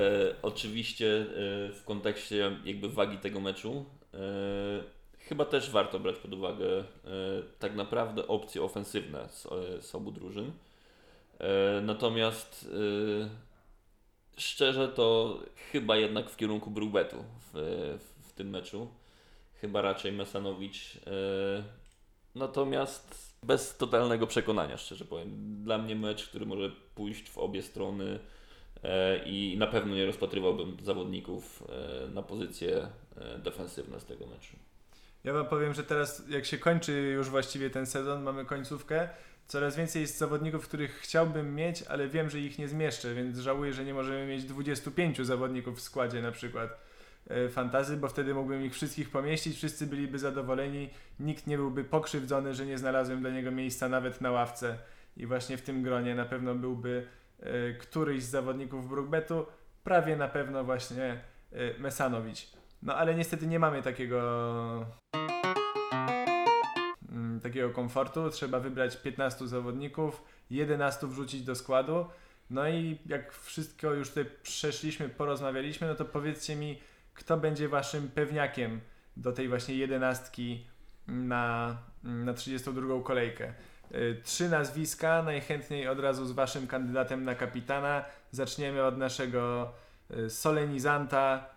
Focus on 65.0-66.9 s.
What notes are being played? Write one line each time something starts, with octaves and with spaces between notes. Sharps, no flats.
D#3
F4
F#3
G#4
G#4
C3
B3
F4
A#4
A5
F4